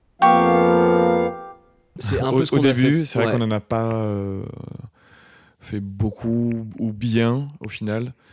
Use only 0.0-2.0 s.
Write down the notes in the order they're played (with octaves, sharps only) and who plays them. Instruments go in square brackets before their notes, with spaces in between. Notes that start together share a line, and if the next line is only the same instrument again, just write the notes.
[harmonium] F2 B3 F5 [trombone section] F3 A#3 [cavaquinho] G4 G5 C#6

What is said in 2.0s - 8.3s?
C'est un au, peu ce qu'on a début. fait. C'est vrai Ouais. qu'on n'en a pas euh, fait beaucoup ou bien au final,